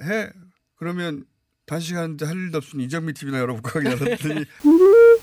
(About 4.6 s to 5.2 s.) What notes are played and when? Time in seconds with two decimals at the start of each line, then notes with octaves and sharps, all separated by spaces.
4.64 D4
4.71 E4
4.79 F#4
4.86 G4
4.93 A#4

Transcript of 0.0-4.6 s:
해? 그러면 단식하는데 할 일도 없으니 이정미 TV나 열어볼까 하게 알았더니